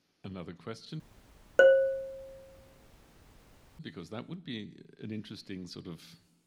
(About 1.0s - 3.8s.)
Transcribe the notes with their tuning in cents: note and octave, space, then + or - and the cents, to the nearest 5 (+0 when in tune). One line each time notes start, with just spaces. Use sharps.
C5 +45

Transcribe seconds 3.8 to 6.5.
Because that would be an interesting sort of